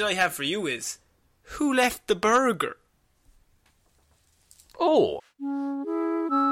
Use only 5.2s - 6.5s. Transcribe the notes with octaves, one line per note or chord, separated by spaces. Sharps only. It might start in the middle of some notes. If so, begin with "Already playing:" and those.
C#4
E4 G#4
C#4 E6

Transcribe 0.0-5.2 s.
I have for you is who left the burger? Oh,